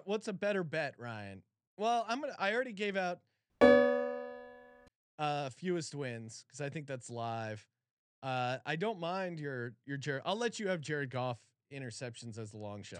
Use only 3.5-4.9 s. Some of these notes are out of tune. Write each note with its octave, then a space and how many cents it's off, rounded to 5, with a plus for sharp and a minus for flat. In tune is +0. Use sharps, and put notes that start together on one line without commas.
B3 +0 C#5 +40